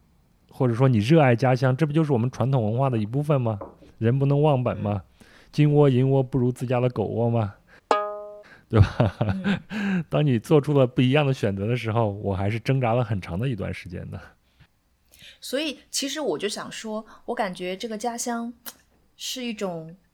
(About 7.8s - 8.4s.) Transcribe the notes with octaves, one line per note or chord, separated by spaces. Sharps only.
G#3